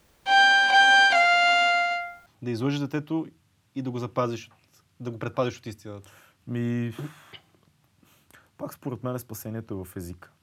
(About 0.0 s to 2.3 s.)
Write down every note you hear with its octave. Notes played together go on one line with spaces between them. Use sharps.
G5
G5
F5